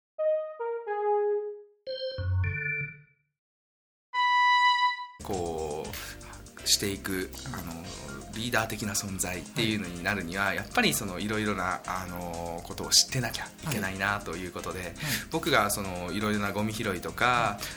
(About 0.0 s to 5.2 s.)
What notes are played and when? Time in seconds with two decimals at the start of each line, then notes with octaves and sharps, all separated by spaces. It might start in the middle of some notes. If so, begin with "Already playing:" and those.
0.18 D#5
0.59 A#4
0.86 G#4
1.87 C5
2.18 F#2
2.44 D3
4.15 B5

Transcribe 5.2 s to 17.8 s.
こうしていくあのリーダー的な存在っていうのになるには、やっぱりそのいろいろなあのことを知ってなきゃいけないなということで、僕がそのいろいろなゴミ拾いとか、